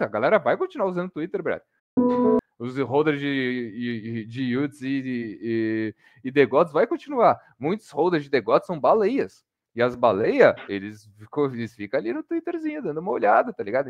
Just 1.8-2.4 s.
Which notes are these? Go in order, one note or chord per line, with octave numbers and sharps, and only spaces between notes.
B3
A3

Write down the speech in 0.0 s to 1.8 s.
A galera vai continuar usando o Twitter, Brad.